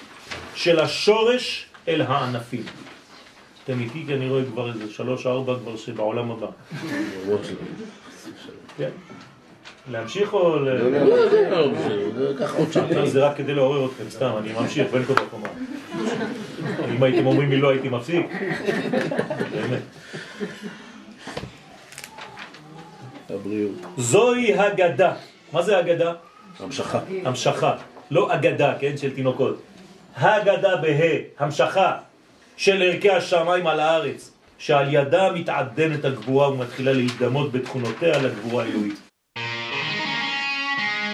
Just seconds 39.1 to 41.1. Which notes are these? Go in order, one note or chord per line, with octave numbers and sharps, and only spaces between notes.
A#2
C#3
D#3
G#3
D#4
C#4
A#3
C#4
G#3